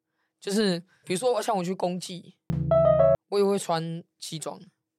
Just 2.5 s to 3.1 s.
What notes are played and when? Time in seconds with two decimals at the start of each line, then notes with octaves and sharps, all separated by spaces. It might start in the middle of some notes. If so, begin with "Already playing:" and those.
Already playing: D#2 C#3 E3
2.71 E5
2.85 D#5
2.99 C#5 E5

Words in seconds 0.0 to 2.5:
就是比如说像我去公祭。